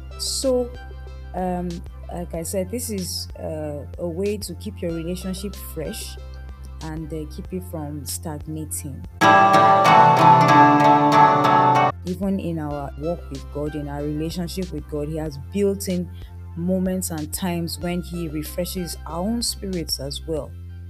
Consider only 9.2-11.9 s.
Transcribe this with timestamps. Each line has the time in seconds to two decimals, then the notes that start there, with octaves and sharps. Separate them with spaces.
9.21 A2 G3 E4
9.53 A2 G3
9.84 C3 E3 A3 F#4
10.17 C3 E3 A3
10.41 D4
10.48 D3 A3 E4
10.80 D3 A3
11.12 C3 F#3 A3 D4
11.44 C3 F#3 A3
11.75 G3 F#4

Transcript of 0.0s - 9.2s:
So, um, like I said, this is uh, a way to keep your relationship fresh and uh, keep it from stagnating.